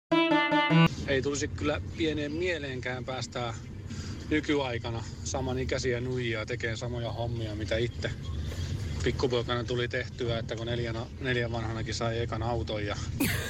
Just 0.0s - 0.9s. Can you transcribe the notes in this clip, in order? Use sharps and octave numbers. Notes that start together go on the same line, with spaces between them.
E4
D4
D4
E3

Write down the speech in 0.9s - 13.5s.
ei tulisi kyllä pieneen mieleenkään päästää nykyaikana samanikäisiä nuijia tekemään samoja hommia, mitä itse pikkupoikana tuli tehtyä, että kun neljän, neljän vanhanakin sai ekan auton ja,